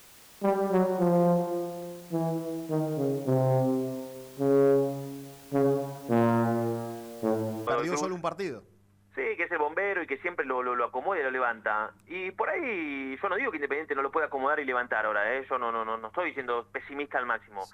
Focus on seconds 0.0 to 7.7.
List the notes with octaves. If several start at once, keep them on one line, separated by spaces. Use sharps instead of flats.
G3
F#3
F3
E3
D#3
C#3
C3
C#3
C#3
A#2
A2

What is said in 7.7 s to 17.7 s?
Perdió solo un partido. Sí, que es el bombero y que siempre lo, lo, lo acomoda y lo levanta. Y por ahí, yo no digo que Independiente no lo pueda acomodar y levantar ahora, ¿eh? Yo no, no, no, no estoy diciendo pesimista al máximo.